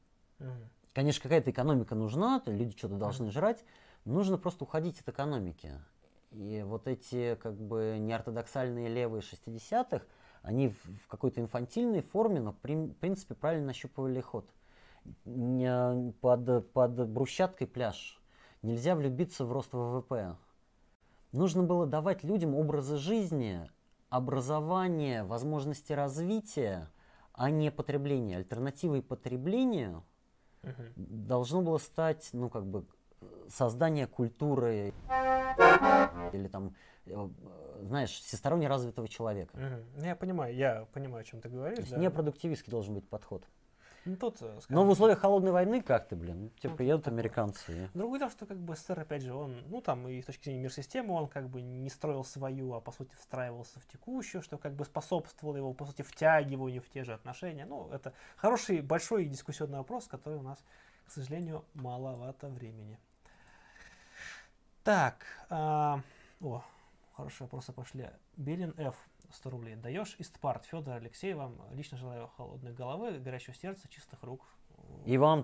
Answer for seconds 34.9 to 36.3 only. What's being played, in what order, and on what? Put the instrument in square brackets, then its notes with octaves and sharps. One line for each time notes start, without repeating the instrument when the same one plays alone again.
[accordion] C4
D#3 F3 F4 F#4 A#4 C#5
G3 A3 C4 C#4
F2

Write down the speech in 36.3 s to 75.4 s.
или там, э, знаешь, всесторонне развитого человека. Угу. Я понимаю, я понимаю, о чем ты говоришь. То есть да. непродуктивистский должен быть подход. Ну, тут, э, скажем, Но в условиях холодной войны как ты, блин? Тебе ну, приедут американцы. Другое дело, что как бы СССР, опять же, он, ну там и с точки зрения мир-системы, он как бы не строил свою, а по сути встраивался в текущую, что как бы способствовало его, по сути, втягиванию в те же отношения. Ну, это хороший, большой дискуссионный вопрос, который у нас, к сожалению, маловато времени. Так, а, о, хорошие вопросы пошли. Белин Ф. 100 рублей. Даешь Истпарт. Федор Алексей, вам лично желаю холодной головы, горячего сердца, чистых рук. И вам